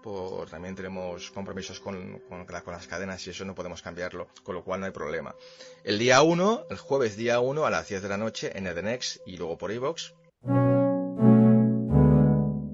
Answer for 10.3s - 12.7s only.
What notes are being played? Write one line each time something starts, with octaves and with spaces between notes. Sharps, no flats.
B2 F#3 C#4
B2 F#3 A3 C#4
D2 D3 G#3 B3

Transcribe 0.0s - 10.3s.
por también tenemos compromisos con, con, con, las cadenas y eso no podemos cambiarlo, con lo cual no hay problema. El día 1, el jueves día 1 a las 10 de la noche en Edenex y luego por iVox,